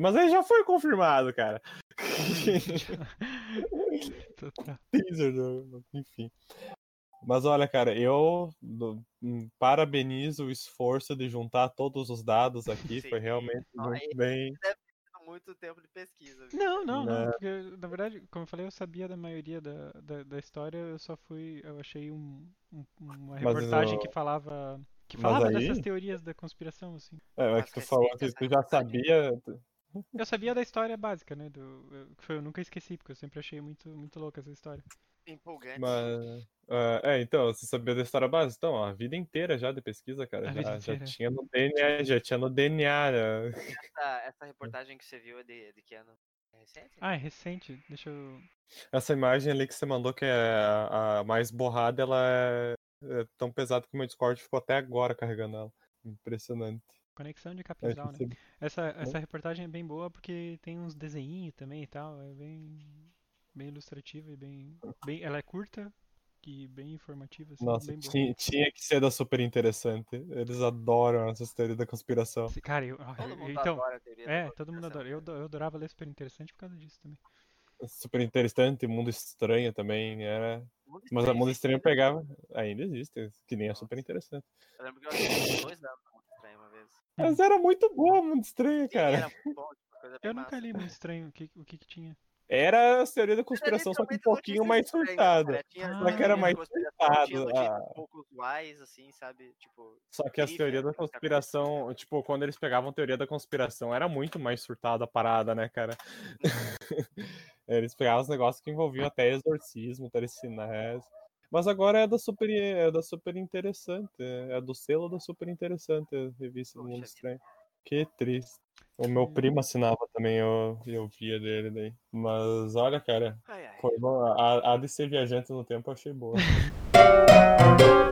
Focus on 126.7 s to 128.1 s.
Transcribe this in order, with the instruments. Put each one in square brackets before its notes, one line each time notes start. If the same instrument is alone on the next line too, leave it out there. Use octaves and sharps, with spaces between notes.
[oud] G3 F#4 F5
F#3 D#5
B2 F3
C#4 G4 C5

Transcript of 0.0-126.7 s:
Mas aí já foi confirmado, cara. Teaser, enfim. Mas olha, cara, eu hum, parabenizo o esforço de juntar todos os dados aqui. Sim. Foi realmente muito bem. Muito tempo de pesquisa. Viu? Não, não, não, porque na verdade, como eu falei, eu sabia da maioria da, da, da história, eu só fui, eu achei um, um, uma reportagem que falava que falava aí... dessas teorias da conspiração, assim. É, que tu falou que tu já sabia. Eu sabia da história básica, né? Do, que eu nunca esqueci, porque eu sempre achei muito, muito louca essa história. Empolgante. Mas, Uh, é, então, você sabia da história base? Então, ó, a vida inteira já de pesquisa, cara. Já, já, tinha no DNA, já tinha no DNA. Né? Essa, essa, reportagem que você viu é de, de que ano? É recente? Ah, é recente. Deixa eu. Essa imagem ali que você mandou, que é a, a mais borrada, ela é, é, tão pesada que o meu Discord ficou até agora carregando ela. Impressionante. Conexão de é, né? Essa, essa reportagem é bem boa porque tem uns desenhinhos também e tal. É bem, bem ilustrativa e bem, bem. Ela é curta, que bem informativa. Assim, Nossa, bem tinha, tinha, que ser da super interessante. Eles adoram essas teorias da conspiração. Cara, eu, eu então, é, todo mundo adora. Eu, eu adorava ler super interessante por causa disso também. Super interessante, mundo estranho também era. Mas a mundo estranho pegava. Ainda existe, que nem é super interessante. Eu lembro que eu assisti dois anos mundo estranho uma vez. Mas era muito bom, mundo estranho, cara. Sim, era muito bom, tipo, eu nunca li muito estranho o que, o que, que tinha. Era a teoria da conspiração, só que um pouquinho mais surtada. Só que era mais surtado. Ah. pouco usuais, assim, sabe? Tipo. Só que as teorias da conspiração, tipo, quando eles pegavam teoria da conspiração, era muito mais surtada a parada, né, cara? eles pegavam os negócios que envolviam até exorcismo, telecinese. Mas agora é da super, é da super interessante. É do selo da super interessante, a revista do Mundo Estranho. Que triste. O meu primo assinava também, eu, eu via dele daí. Mas olha, cara, ai, ai. foi bom. A, a de ser viajante no tempo eu achei boa.